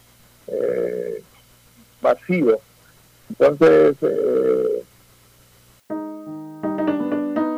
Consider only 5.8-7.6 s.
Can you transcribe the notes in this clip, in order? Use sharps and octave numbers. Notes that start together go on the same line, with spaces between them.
G#3 D#4
D#3
G3 D#4
D#4
D4
B3
D4
B3 D#4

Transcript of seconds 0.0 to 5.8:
eh, masivo. Entonces, eh,